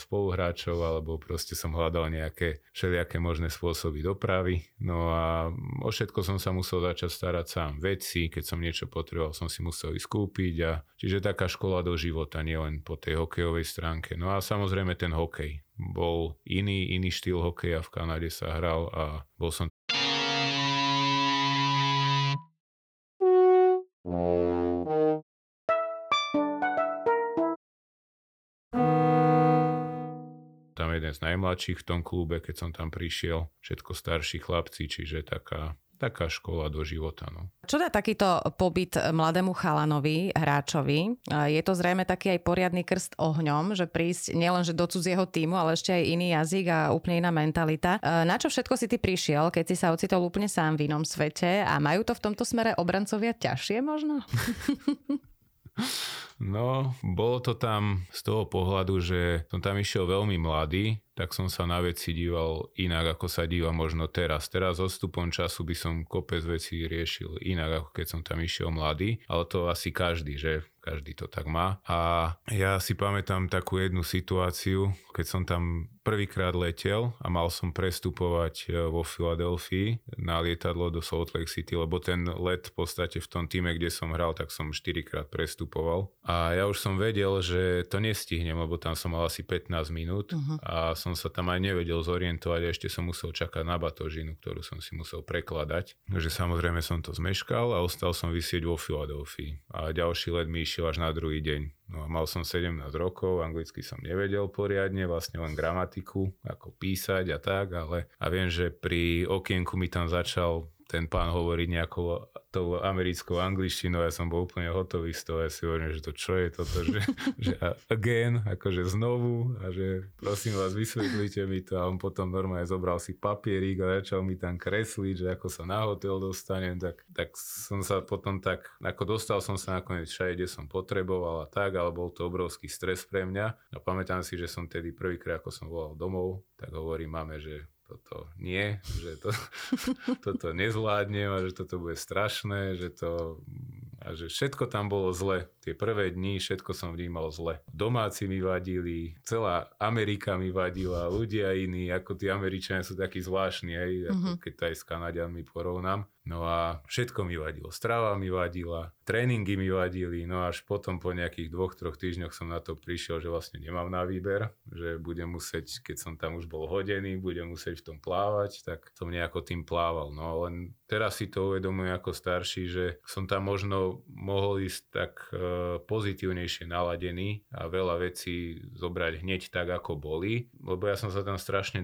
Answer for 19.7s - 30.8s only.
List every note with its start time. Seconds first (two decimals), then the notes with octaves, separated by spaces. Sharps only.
19.91 C#3 A#3 B3 A#4 F5
20.56 B5
23.21 F#4
24.07 F2
24.85 D#3
25.69 E5
26.12 D6
26.34 D4
26.62 F#5
26.77 E5
27.06 A#4
27.37 E4
28.74 D#3 B3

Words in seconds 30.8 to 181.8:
tam jeden z najmladších v tom klube, keď som tam prišiel. Všetko starší chlapci, čiže taká taká škola do života. No. Čo dá takýto pobyt mladému chalanovi, hráčovi? Je to zrejme taký aj poriadny krst ohňom, že prísť nielenže do cudzieho týmu, ale ešte aj iný jazyk a úplne iná mentalita. Na čo všetko si ty prišiel, keď si sa ocitol úplne sám v inom svete a majú to v tomto smere obrancovia ťažšie možno? No, bolo to tam z toho pohľadu, že som tam išiel veľmi mladý, tak som sa na veci díval inak, ako sa díva možno teraz. Teraz odstupom času by som kopec vecí riešil inak, ako keď som tam išiel mladý, ale to asi každý, že každý to tak má. A ja si pamätám takú jednu situáciu, keď som tam prvýkrát letel a mal som prestupovať e, vo Filadelfii na lietadlo do Salt Lake City, lebo ten let v podstate v tom týme, kde som hral, tak som 4 krát prestupoval. A ja už som vedel, že to nestihnem, lebo tam som mal asi 15 minút uh-huh. a som sa tam aj nevedel zorientovať a ešte som musel čakať na batožinu, ktorú som si musel prekladať. Takže samozrejme som to zmeškal a ostal som vysieť vo Filadelfii. A ďalší let mi išiel až na druhý deň. No a mal som 17 rokov, anglicky som nevedel poriadne, vlastne len gramatiku, ako písať a tak, ale a viem, že pri okienku mi tam začal ten pán hovorí nejakou tou americkou angličtinou, ja som bol úplne hotový z toho, ja si hovorím, že to čo je toto, že, že again, akože znovu a že prosím vás vysvetlite mi to a on potom normálne zobral si papierík a začal mi tam kresliť, že ako sa na hotel dostanem, tak, tak som sa potom tak, ako dostal som sa nakoniec všade, kde som potreboval a tak, ale bol to obrovský stres pre mňa. A pamätám si, že som tedy prvýkrát, ako som volal domov, tak hovorím máme, že toto nie, že to, toto nezvládnem a že toto bude strašné, že to a že všetko tam bolo zle. Tie prvé dni všetko som vnímal zle. Domáci mi vadili, celá Amerika mi vadila, ľudia iní, ako tí Američania sú takí zvláštni, aj, mm-hmm. ako mhm. keď to aj s Kanadianmi porovnám. No a všetko mi vadilo. Strava mi vadila, tréningy mi vadili, no až potom po nejakých dvoch, troch týždňoch som na to prišiel, že vlastne nemám na výber, že budem musieť, keď som tam už bol hodený, budem musieť v tom plávať, tak som nejako tým plával. No len teraz si to uvedomujem ako starší, že som tam možno mohol ísť tak e, pozitívnejšie naladený a veľa vecí zobrať hneď tak, ako boli, lebo ja som sa tam strašne